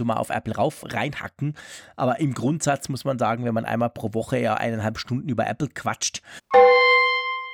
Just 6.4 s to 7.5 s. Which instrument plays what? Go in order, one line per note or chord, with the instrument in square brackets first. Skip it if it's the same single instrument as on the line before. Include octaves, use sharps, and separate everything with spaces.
[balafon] B4 G5 [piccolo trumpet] C6